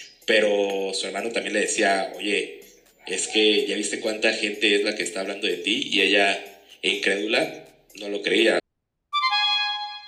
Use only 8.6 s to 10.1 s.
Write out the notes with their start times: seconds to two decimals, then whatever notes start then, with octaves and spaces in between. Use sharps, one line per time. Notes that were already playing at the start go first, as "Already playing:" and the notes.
9.13 D6
9.22 C6
9.31 G#5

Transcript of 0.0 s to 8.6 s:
Pero su hermano también le decía, oye, es que ya viste cuánta gente es la que está hablando de ti y ella, incrédula, no lo creía.